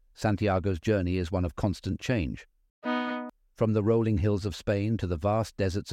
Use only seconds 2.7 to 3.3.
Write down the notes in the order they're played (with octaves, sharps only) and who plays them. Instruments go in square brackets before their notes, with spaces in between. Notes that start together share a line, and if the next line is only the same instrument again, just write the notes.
[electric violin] B3 [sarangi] D#4